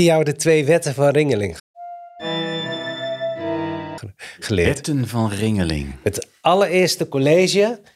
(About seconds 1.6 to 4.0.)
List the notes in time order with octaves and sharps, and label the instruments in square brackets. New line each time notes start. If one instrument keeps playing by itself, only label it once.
[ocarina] F5
[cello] E3 G3 [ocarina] D#5 [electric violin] A6
[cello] C3 [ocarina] E5
[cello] G2 D#3 [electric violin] E4